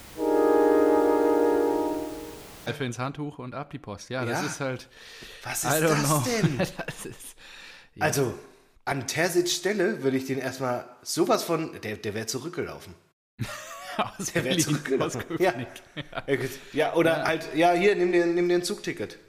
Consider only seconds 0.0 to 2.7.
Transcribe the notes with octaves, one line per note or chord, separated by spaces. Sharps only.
D4 D#4 F4 G4 G#4 A#4